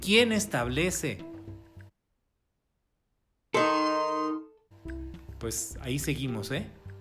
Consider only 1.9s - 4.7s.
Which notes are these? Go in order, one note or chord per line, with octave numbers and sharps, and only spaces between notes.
D#3 D#4 A4 C6